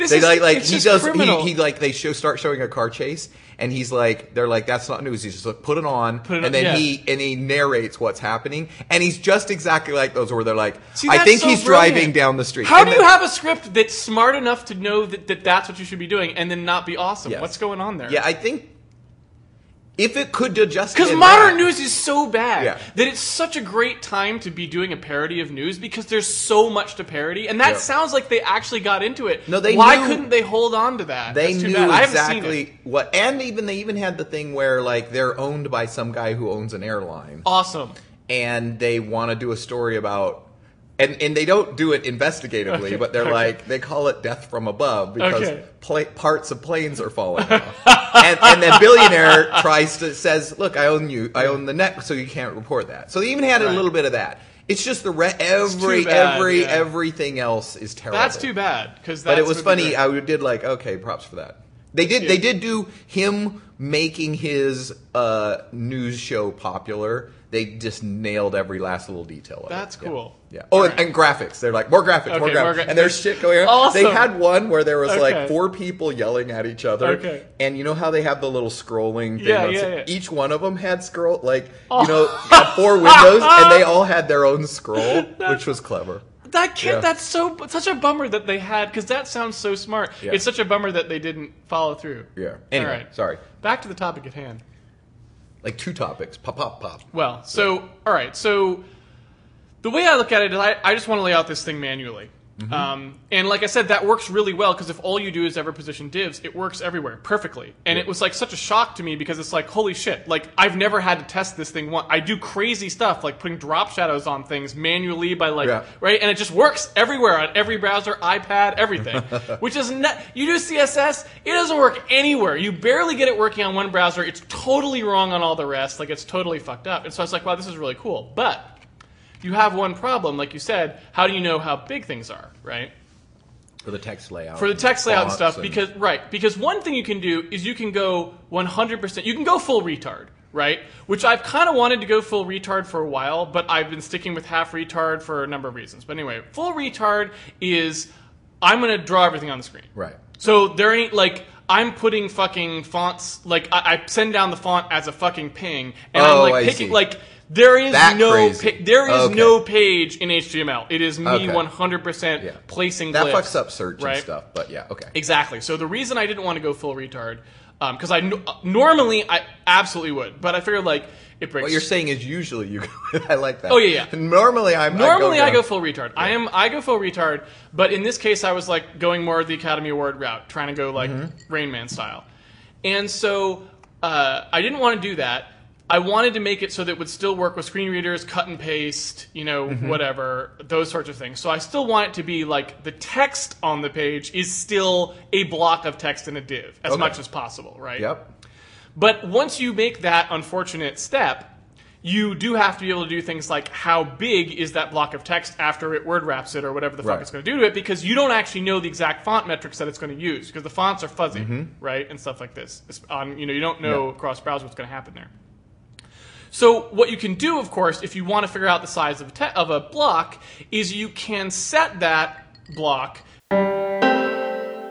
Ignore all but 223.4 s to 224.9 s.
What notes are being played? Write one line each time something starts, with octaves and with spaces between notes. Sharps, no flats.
G3
A3 C4 G4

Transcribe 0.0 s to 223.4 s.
this they is- like like he just does criminal. he, he like they show start showing a car chase and he's like they're like that's not news. He's just like put it on Put it and then yeah. he and he narrates what's happening and he's just exactly like those where they're like See, I think so he's brilliant. driving down the street. How And do you have a script that's smart enough to know that, that that's what you should be doing and then not be awesome? Yes. What's going on there? Yeah, I think if it could do just Because modern that- news is so bad Yeah. that it's such a great time to be doing a parody of news because there's so much to parody, and that Yeah. sounds like they actually got into it. No, they Why knew- couldn't they hold on to that? they knew bad. I haven't seen it. exactly what, and even they even had the thing where like they're owned by some guy who owns an airline, Awesome. and they want to do a story about. And, and they don't do it investigatively, Okay, but they're okay. like they call it death from above because Okay. pla- parts of planes are falling off. and, and then billionaire tries to says, "Look, I own you. I own the net, so you can't report that." So they even had a little bit of that. It's just the re- every bad, every yeah. everything else is terrible. That's too bad because But it was funny. I did like okay, props for that. They did. They did do him making his uh, news show popular. They just nailed every last little detail. Of That's it. Cool. Yeah. Oh, and, and graphics. They're like more graphics, more Okay, more graphics, gra- and there's shit going on. Awesome. They had one where there was Okay. like four people yelling at each other. Okay. And you know how they have the little scrolling thing. Yeah, yeah, yeah. Each one of them had scroll like oh. you know had four windows, and they all had their own scroll, which was clever. That kid, Yeah. that's so such a bummer that they had because that sounds so smart. Yeah. It's such a bummer that they didn't follow through. Yeah. Anyway, All right. sorry. Back to the topic at hand. Like two topics. Pop, pop, pop. Well, so all right, so the way I look at it is I, I just want to lay out this thing manually. Mm-hmm. Um, and like I said, that works really well because if all you do is ever position divs, it works everywhere perfectly. And it was like such a shock to me because it's like, holy shit! Like I've never had to test this thing. Once. I do crazy stuff like putting drop shadows on things manually by like Yeah. right, and it just works everywhere on every browser, iPad, everything. Which is not you do CSS, it doesn't work anywhere. You barely get it working on one browser. It's totally wrong on all the rest. Like it's totally fucked up. And so I was like, wow, this is really cool. But you have one problem, like you said. How do you know how big things are, right? For the text layout. For the text layout and stuff, because right, because one thing you can do is you can go 100%. You can go full retard, right? Which I've kind of wanted to go full retard for a while, but I've been sticking with half retard for a number of reasons. But anyway, full retard is I'm going to draw everything on the screen. Right. So there ain't like I'm putting fucking fonts like I, I send down the font as a fucking ping, and Oh, I'm I like picking see. like there is That no pa- there is Okay. no page in HTML. It is me Okay. 100% Yeah. placing That glyphs, fucks up search right? and stuff, but yeah, okay. Exactly. So the reason I didn't want to go full retard, because I no- normally I absolutely would, but I figured like it breaks. What you're saying is usually you. I like that. Oh, yeah, yeah. Normally I'm. Normally I down- go, full retard. I am I go full retard, but in this case I was like going more the Academy Award route, trying to go like Mm-hmm. Rain Man style. And so uh, I didn't want to do that. I wanted to make it so that it would still work with screen readers, cut and paste, you know, Mm-hmm. whatever, those sorts of things. So I still want it to be like the text on the page is still a block of text in a div as Okay. much as possible, right? Yep. But once you make that unfortunate step, you do have to be able to do things like how big is that block of text after it word wraps it or whatever the fuck Right. it's going to do to it because you don't actually know the exact font metrics that it's going to use because the fonts are fuzzy, right, and stuff like this. It's on you know you don't know Mm-hmm. Yeah. across browser what's going to happen there. So what you can do, of course, if you want to figure out the size of a, te- of a block, is you can set that block